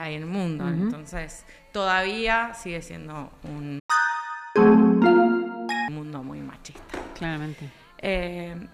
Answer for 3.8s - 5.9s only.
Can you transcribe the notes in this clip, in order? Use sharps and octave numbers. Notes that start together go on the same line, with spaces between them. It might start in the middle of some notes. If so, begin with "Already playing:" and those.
A#5 D#6 F#6 G6 A6
F#3 A3 C4 G#4
A#3 F4 F5
G#5 A#6 D#7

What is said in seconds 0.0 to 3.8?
hay en el mundo. Entonces, todavía sigue siendo un